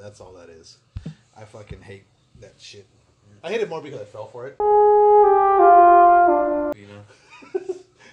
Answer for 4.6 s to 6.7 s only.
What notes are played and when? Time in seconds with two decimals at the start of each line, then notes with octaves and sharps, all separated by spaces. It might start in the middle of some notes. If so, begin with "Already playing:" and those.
Already playing: G#4
5.23 G4
5.59 F4
6.28 D4